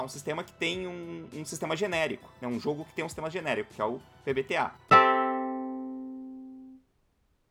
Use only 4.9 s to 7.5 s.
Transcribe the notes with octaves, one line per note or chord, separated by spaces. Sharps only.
C4 G4 A4 E5